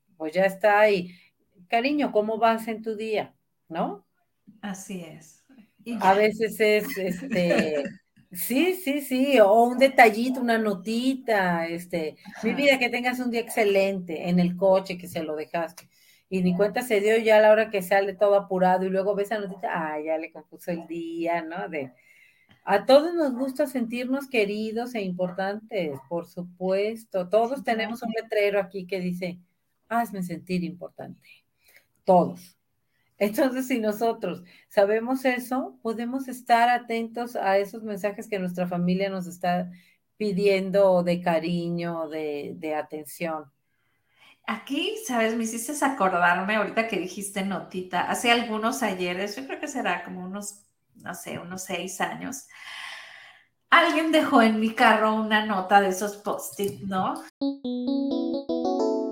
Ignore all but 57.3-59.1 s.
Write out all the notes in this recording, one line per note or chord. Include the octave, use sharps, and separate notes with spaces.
C#4
B3
C#4
B3 E4
C#4
B3 E4
C#4 F#4
E4 A4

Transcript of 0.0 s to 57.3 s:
pues ya está ahí. Cariño, ¿cómo vas en tu día? ¿No? Así es. A veces es este Sí, sí, sí, o un detallito, una notita, este, mi vida, que tengas un día excelente en el coche que se lo dejaste. Y ni cuenta se dio ya a la hora que sale todo apurado y luego ves la notita, ah, ya le compuso el día, ¿no? De, a todos nos gusta sentirnos queridos e importantes, por supuesto. Todos tenemos un letrero aquí que dice, hazme sentir importante. Todos. Entonces, si nosotros sabemos eso, podemos estar atentos a esos mensajes que nuestra familia nos está pidiendo de cariño, de, de atención. Aquí, sabes, me hiciste acordarme ahorita que dijiste notita, hace algunos ayeres, yo creo que será como unos, no sé, unos seis años, alguien dejó en mi carro una nota de esos post-it, ¿no?